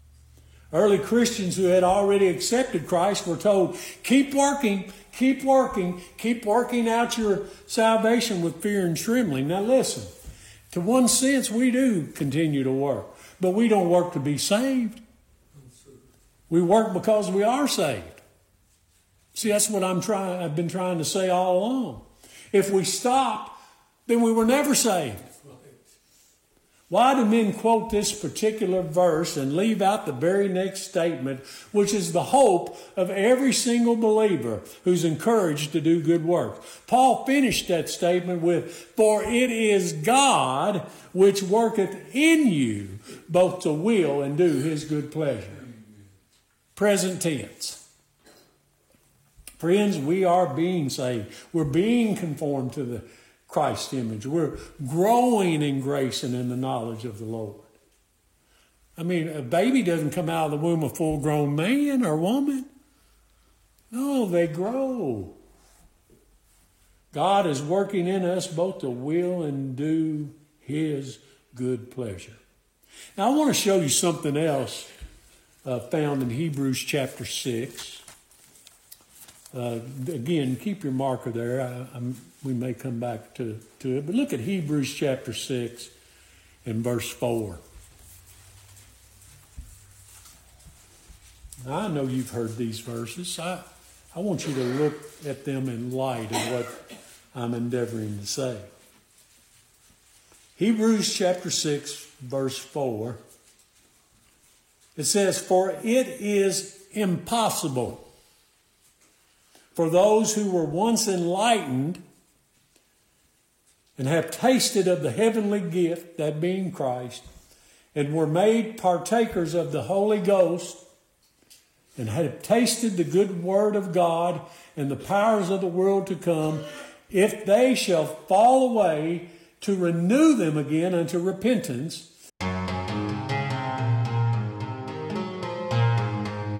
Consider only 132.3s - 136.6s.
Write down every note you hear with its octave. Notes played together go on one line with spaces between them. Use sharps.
F#2
F#2
G#2
C3
C#3
C3
A#2
A#2
G#2
C3
D#3
G#3
F#3
F3
A#2
G#2
G#2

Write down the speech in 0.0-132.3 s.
Early Christians who had already accepted Christ were told, keep working, keep working, keep working out your salvation with fear and trembling. Now listen, to one sense, we do continue to work, but we don't work to be saved. We work because we are saved. See, that's what I'm trying, I've been trying to say all along. If we stop then we were never saved. Why do men quote this particular verse and leave out the very next statement, which is the hope of every single believer who's encouraged to do good work? Paul finished that statement with, For it is God which worketh in you both to will and do his good pleasure. Present tense. Friends, we are being saved. We're being conformed to the Christ's image. We're growing in grace and in the knowledge of the Lord. I mean, a baby doesn't come out of the womb a full grown man or woman. No, they grow. God is working in us both to will and do His good pleasure. Now, I want to show you something else uh, found in Hebrews chapter 6. Uh, again, keep your marker there. I, we may come back to, to it. But look at Hebrews chapter 6 and verse 4. Now, I know you've heard these verses. I, I want you to look at them in light of what I'm endeavoring to say. Hebrews chapter 6, verse 4. It says, For it is impossible for those who were once enlightened and have tasted of the heavenly gift, that being Christ, and were made partakers of the Holy Ghost, and have tasted the good word of God and the powers of the world to come, if they shall fall away, to renew them again unto repentance,